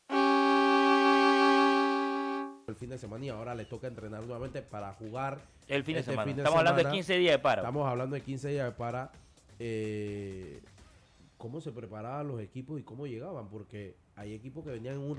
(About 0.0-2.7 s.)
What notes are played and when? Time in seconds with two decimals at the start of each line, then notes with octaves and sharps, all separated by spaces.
0.11 C#4 G4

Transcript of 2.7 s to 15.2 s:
el fin de semana y ahora les toca entrenar nuevamente para jugar el fin de este semana. fin de Estamos hablando de semana. 15 días de paro. Estamos hablando de 15 días de para eh, cómo se preparaban los equipos y cómo llegaban, porque hay equipos que venían en un